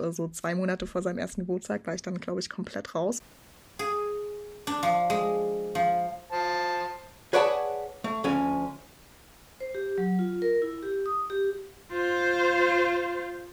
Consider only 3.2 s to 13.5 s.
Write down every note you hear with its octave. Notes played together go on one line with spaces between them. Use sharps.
G#4
D4
F3
G#3
F3
C5 A5
G#4 B4 C#5 D5 F#5 A5
A3
D2 F3 C#4 G#5
C5
G4
F#3
F4
A#4
E4
G4
D#6
G4
F4 C5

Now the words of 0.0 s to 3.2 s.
äh, so zwei Monate vor seinem ersten Geburtstag war ich dann, glaube ich, komplett raus